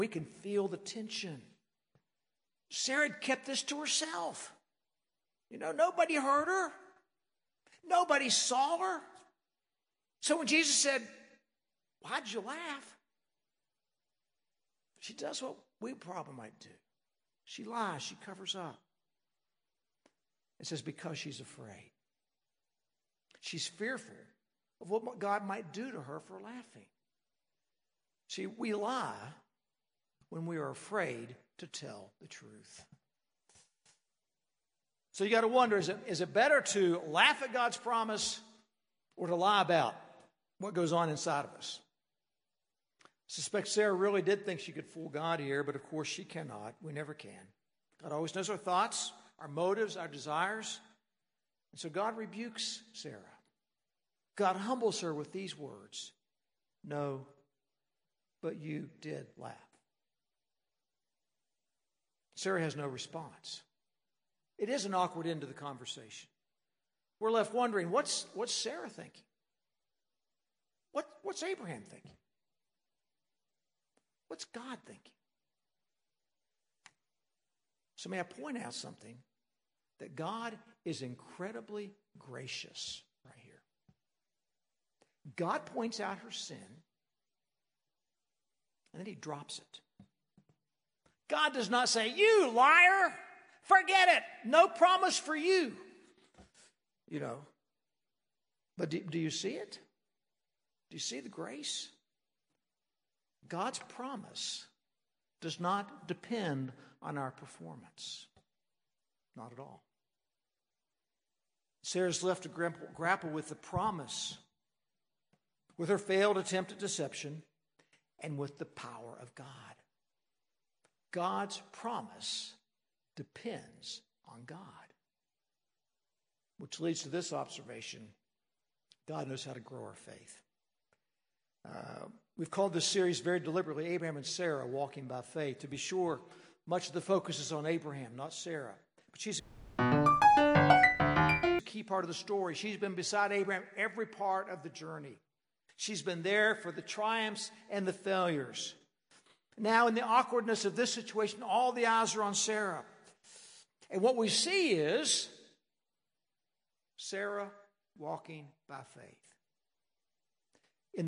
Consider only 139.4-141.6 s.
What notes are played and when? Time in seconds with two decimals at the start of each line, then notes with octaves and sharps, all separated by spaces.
139.79 B2
139.92 D3
140.06 D6
140.22 G#5
140.37 D4
140.55 G1
140.70 F#5
140.83 B6
141.00 D2
141.16 D#2
141.29 D7
141.43 F4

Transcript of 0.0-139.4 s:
we can feel the tension. Sarah kept this to herself. You know, nobody heard her, nobody saw her. So when Jesus said, Why'd you laugh? She does what we probably might do. She lies, she covers up. It says, because she's afraid. She's fearful of what God might do to her for laughing. See, we lie when we are afraid to tell the truth. So you got to wonder is it, is it better to laugh at God's promise or to lie about what goes on inside of us? I suspect Sarah really did think she could fool God here, but of course she cannot. We never can. God always knows our thoughts, our motives, our desires. And so God rebukes Sarah. God humbles her with these words No, but you did laugh. Sarah has no response. It is an awkward end to the conversation. We're left wondering what's, what's Sarah thinking? What, what's Abraham thinking? What's God thinking? So, may I point out something that God is incredibly gracious right here. God points out her sin, and then he drops it. God does not say, You liar, forget it, no promise for you. You know, but do, do you see it? Do you see the grace? God's promise does not depend on our performance. Not at all. Sarah's left to grapple with the promise, with her failed attempt at deception, and with the power of God. God's promise depends on God. Which leads to this observation God knows how to grow our faith. Uh, we've called this series very deliberately Abraham and Sarah Walking by Faith. To be sure, much of the focus is on Abraham, not Sarah. But she's